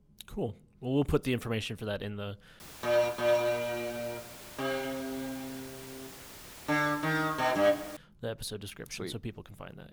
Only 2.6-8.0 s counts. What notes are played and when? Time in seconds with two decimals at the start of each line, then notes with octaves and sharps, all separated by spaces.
2.83 A#2
3.18 A#2
4.58 C3
6.68 D3
7.03 D#3
7.38 B2
7.56 G2